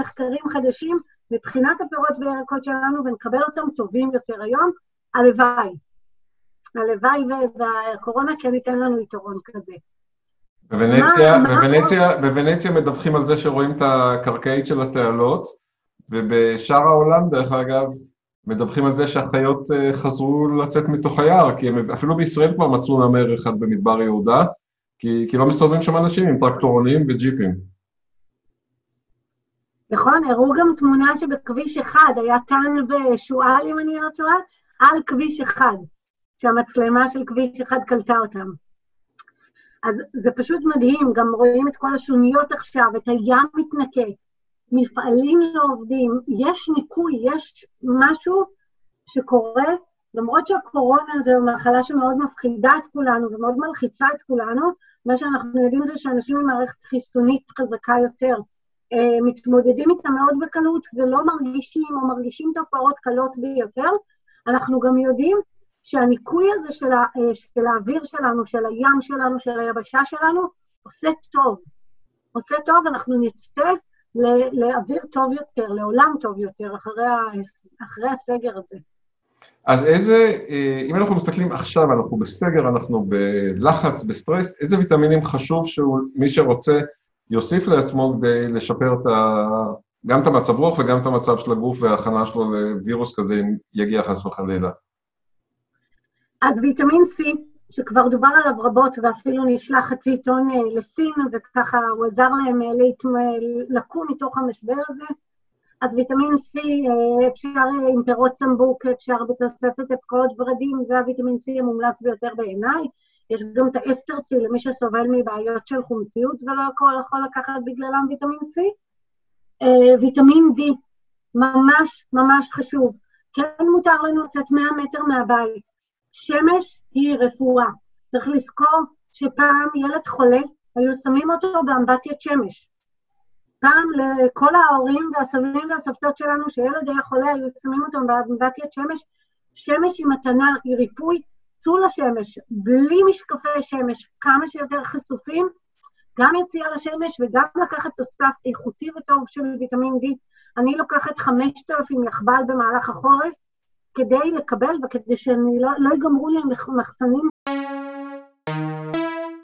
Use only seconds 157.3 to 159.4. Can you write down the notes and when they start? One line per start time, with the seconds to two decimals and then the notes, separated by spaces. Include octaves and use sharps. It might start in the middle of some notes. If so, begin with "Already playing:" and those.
157.47 C#4
158.47 D#3
158.94 E4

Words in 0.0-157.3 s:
מחקרים חדשים מבחינת הפירות והירקות שלנו ונקבל אותם טובים יותר היום, הלוואי. הלוואי והקורונה כן ייתן לנו יתרון כזה. בוונציה, מה, בוונציה, מה... בוונציה מדווחים על זה שרואים את הקרקעית של התעלות, ובשאר העולם, דרך אגב, מדווחים על זה שהחיות אה, חזרו לצאת מתוך היער, כי הם אפילו בישראל כבר מצאו נמר אחד במדבר יהודה, כי, כי לא מסתובבים שם אנשים עם טרקטורונים וג'יפים. נכון, הראו גם תמונה שבכביש אחד היה טן ושועל, אם אני לא טועה, על כביש אחד, שהמצלמה של כביש אחד קלטה אותם. אז זה פשוט מדהים, גם רואים את כל השוניות עכשיו, את הים מתנקה, מפעלים לא עובדים, יש ניקוי, יש משהו שקורה, למרות שהקורונה זו מחלה שמאוד מפחידה את כולנו ומאוד מלחיצה את כולנו, מה שאנחנו יודעים זה שאנשים עם מערכת חיסונית חזקה יותר מתמודדים איתה מאוד בקלות ולא מרגישים או מרגישים תופעות קלות ביותר. אנחנו גם יודעים שהניקוי הזה של, ה, אה, של האוויר שלנו, של הים שלנו, של היבשה שלנו, עושה טוב. עושה טוב, אנחנו נצא לאוויר טוב יותר, לעולם טוב יותר, אחרי, ה, אחרי הסגר הזה. אז איזה, אה, אם אנחנו מסתכלים עכשיו, אנחנו בסגר, אנחנו בלחץ, בסטרס, איזה ויטמינים חשוב שמי שרוצה יוסיף לעצמו כדי לשפר את ה... גם את המצב רוח וגם את המצב של הגוף וההכנה שלו לווירוס כזה, אם יגיע חס וחלילה. אז ויטמין C, שכבר דובר עליו רבות ואפילו נשלח חצי עיתון אה, לסין, וככה הוא עזר להם אה, לקום מתוך המשבר הזה. אז ויטמין C, אה, אפשר עם פירות צמבוק, אפשר בתוספת אפקאות ורדים, זה הוויטמין C המומלץ ביותר בעיניי. יש גם את האסטרסי למי שסובל מבעיות של חומציות ולא הכל יכול לקחת בגללם ויטמין C. ויטמין D, ממש ממש חשוב. כן מותר לנו לצאת 100 מטר מהבית. שמש היא רפואה. צריך לזכור שפעם ילד חולה, היו שמים אותו באמבטיית שמש. פעם לכל ההורים והסבים והסבתות שלנו, שילד היה חולה, היו שמים אותו באמבטיית שמש. שמש היא מתנה, היא ריפוי, צאו לשמש, בלי משקפי שמש, כמה שיותר חשופים, גם יציאה לשמש וגם לקחת תוסף איכותי וטוב של ויטמין D. אני לוקחת 5,000 יחבל במהלך החורף, כדי לקבל וכדי שהם לא, לא ייגמרו לי המחסנים